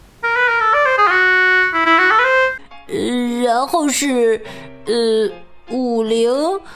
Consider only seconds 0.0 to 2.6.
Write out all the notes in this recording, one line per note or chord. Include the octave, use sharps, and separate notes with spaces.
A#4
B4
A#4
A4
D5
C5
G#4
F4
F#4
E4
E4
F#4
A4
B4
C5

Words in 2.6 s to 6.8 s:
呃然后是呃五零，